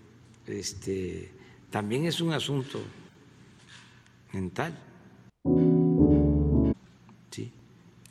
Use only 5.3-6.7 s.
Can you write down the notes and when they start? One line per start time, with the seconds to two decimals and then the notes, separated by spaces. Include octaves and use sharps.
5.45 C#3 E3 B3 D4 F#4
5.98 D2 D3 A3 D4 G#4
6.51 B2 A3 C#4 E4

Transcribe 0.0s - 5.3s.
este, también es un asunto mental,